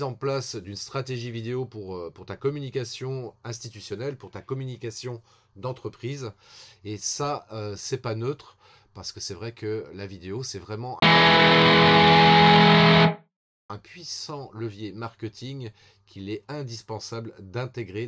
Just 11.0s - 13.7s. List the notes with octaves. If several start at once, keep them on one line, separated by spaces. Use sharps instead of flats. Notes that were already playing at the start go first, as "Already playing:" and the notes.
E3 G#3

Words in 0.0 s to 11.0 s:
en place d'une stratégie vidéo pour, pour ta communication institutionnelle, pour ta communication d'entreprise. Et ça, c'est pas neutre parce que c'est vrai que la vidéo, c'est vraiment